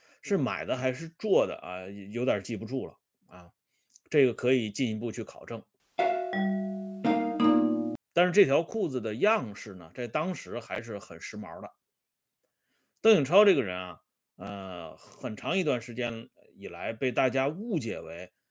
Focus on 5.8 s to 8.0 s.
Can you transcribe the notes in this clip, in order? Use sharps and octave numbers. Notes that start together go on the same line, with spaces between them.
F#4 E5 F5
G3
A#3 D#4 F5
A#2 A#3 B3 D#4